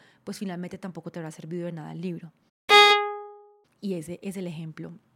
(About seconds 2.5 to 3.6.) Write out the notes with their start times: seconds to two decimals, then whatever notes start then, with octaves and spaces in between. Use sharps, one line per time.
2.70 G#4